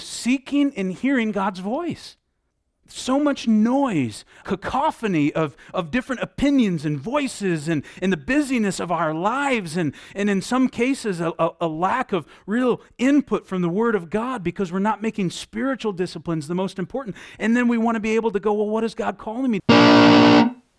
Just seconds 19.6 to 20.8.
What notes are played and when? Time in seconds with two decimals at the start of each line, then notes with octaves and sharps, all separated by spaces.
19.70 A#3 D4